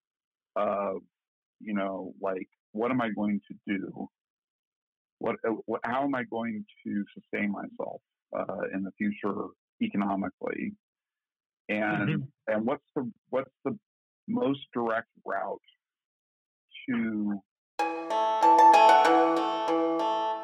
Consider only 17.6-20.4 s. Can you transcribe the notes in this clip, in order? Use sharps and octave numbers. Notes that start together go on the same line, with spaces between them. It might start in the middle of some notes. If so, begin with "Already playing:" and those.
E3 G#5
A3
E3 A5
A5
A3 G#5
F#5
E3 F#5
A3
E3
A3